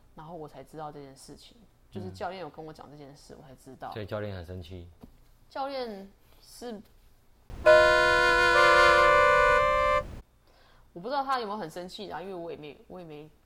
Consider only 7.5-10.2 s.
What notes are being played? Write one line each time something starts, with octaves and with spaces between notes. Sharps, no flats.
F4 B4 D#5
C5 D5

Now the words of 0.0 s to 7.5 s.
然后我才知道这件事情，就是教练有跟我讲这件事，我才知道。所以教练很生气。教练是